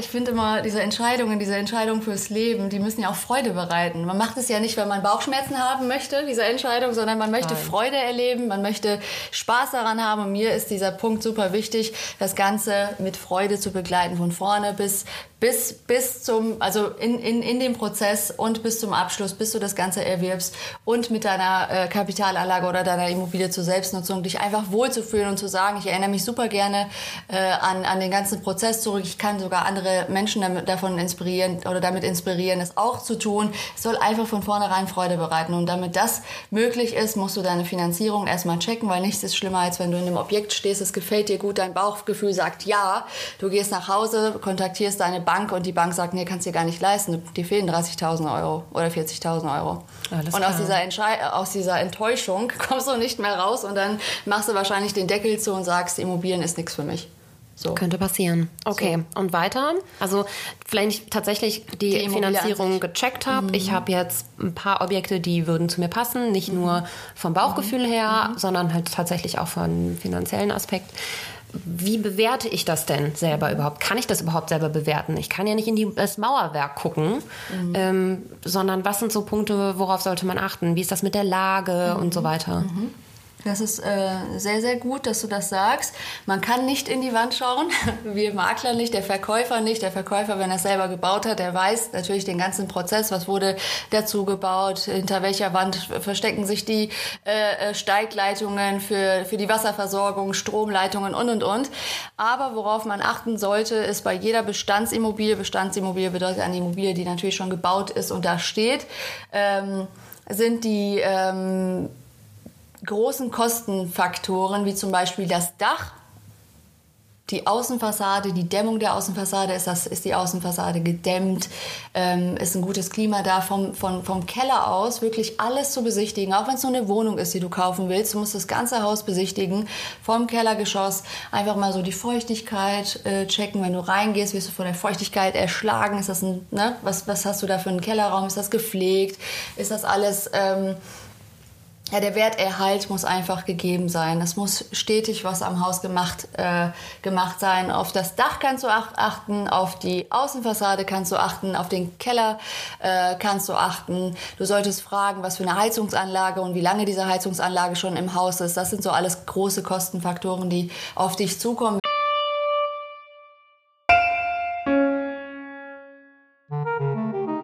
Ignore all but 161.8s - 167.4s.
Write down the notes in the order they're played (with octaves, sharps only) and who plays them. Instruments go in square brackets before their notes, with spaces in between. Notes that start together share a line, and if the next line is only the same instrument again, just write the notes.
[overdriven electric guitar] D5
[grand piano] F5 D7 E7
C#4
[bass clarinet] D3
A#4
C#3
A3
G4
D#4